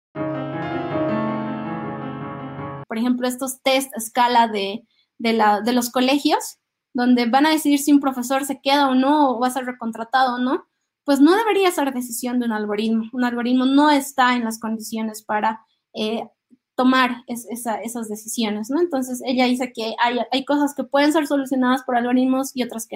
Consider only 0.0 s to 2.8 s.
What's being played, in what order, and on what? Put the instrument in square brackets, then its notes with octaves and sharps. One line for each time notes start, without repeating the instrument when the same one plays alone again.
[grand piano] C#3 [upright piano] D#4
[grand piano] C4
[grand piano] E3 [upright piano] E4
[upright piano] F4
[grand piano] C4 [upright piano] E4
[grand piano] C#3 [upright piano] D#4
[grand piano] A3
C4
C4
E3
C#3
C4
C#3
C4
C#3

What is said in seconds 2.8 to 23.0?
Por ejemplo, estos test a escala de, de, la, de los colegios, donde van a decidir si un profesor se queda o no, o va a ser recontratado o no, pues no debería ser decisión de un algoritmo. Un algoritmo no está en las condiciones para tomar esas decisiones, ¿no? Entonces, ella dice que hay, cosas que pueden ser solucionadas por algoritmos y otras que